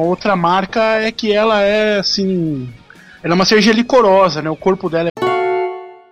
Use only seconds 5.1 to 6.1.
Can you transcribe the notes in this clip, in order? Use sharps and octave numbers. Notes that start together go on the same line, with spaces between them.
F#4 A4 F5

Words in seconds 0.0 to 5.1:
outra marca é que ela é assim ela é uma cerveja licorosa, né? O corpo dela